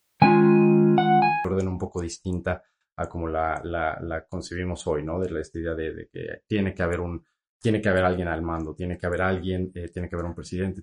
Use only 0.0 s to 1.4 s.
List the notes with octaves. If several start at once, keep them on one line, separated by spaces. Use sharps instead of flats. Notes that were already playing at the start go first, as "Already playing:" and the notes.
D#3 G#3 C#4 F4 G#5
F#5
G#5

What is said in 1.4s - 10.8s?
orden un poco distinta a como la, la, concebimos hoy, ¿no? De la idea de, que tiene que haber un, tiene que haber alguien al mando, tiene que haber alguien, tiene que haber un presidente,